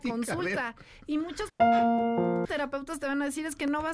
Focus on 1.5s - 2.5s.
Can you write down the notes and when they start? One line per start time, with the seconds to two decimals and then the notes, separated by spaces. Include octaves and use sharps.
1.60 A#3 F5
1.79 A#3
1.98 A#3
2.18 F3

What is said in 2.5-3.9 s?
terapeutas te van a decir es que no va a